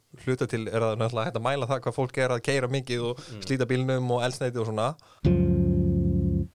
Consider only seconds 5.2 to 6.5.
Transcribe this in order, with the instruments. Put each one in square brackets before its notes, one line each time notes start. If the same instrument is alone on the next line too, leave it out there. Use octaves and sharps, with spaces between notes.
[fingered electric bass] C#2 F#2 F3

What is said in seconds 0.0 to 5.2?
hluta til er það náttúrulega hægt að mæla það hvað fólk er að keira mikið og slíta bílnum og elsneiti og svona.